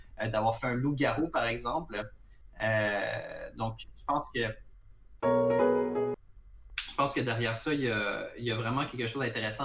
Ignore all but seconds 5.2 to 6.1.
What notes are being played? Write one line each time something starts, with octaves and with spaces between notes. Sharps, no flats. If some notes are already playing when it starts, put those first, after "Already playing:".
B1 B2 A#4 C#5
A#4
B1 B2 G#4 B4
B2 G#4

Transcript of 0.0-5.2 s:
euh, d'avoir fait un loup-garou par exemple. Euh, donc je pense que